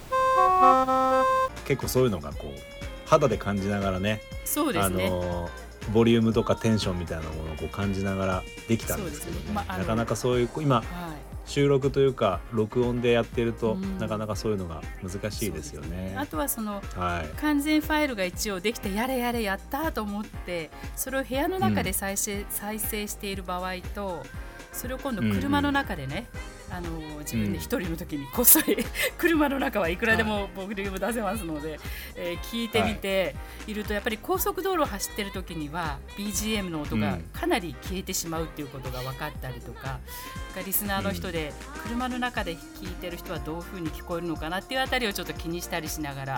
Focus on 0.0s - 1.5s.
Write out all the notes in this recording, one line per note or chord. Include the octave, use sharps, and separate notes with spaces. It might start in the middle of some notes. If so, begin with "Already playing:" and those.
C5
F#4
C4
C4
C5